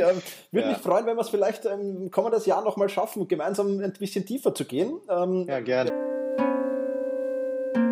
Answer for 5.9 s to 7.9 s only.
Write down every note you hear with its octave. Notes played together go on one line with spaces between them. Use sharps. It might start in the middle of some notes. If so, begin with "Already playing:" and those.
Already playing: C4 D4 C5
B3 C#4
A#3 C4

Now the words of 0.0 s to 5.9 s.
Ähm, würde ja. mich freuen, wenn wir es vielleicht ähm, kommendes Jahr nochmal schaffen, gemeinsam ein bisschen tiefer zu gehen. Ähm, ja, gerne.